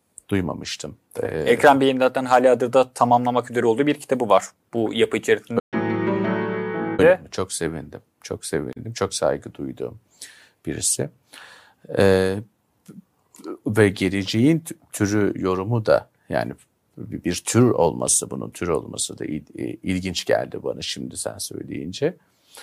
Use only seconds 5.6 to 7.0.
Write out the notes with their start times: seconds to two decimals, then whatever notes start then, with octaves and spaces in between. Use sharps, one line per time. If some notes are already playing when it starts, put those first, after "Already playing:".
5.73 A2 E3 F#3
5.90 F#3
6.07 G3
6.24 F#3 A3
6.74 E3
6.79 A2